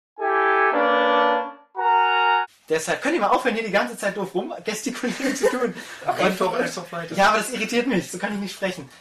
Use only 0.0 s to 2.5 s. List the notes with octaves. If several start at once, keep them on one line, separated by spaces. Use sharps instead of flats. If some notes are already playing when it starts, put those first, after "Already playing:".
E4 G4 A4 G#5
A#3 C#4 D4 B4 A5
F#4 A#4 G#5 A#5